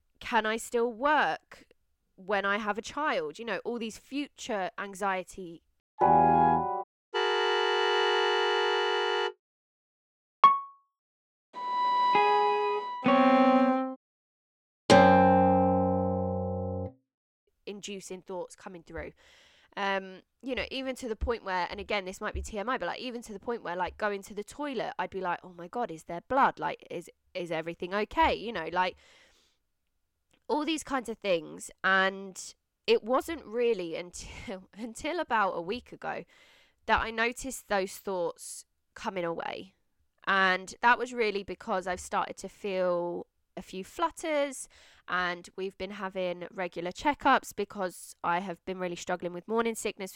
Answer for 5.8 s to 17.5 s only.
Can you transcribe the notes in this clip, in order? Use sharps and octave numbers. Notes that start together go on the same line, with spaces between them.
E2 F#3 G3 B4 F5 G#5
F#4 G#4 A#4 A5 B5
C#6
B5
G#4
B3 C4 C#5
F#2 C4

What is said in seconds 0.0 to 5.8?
can I still work? When I have a child, you know, all these future anxiety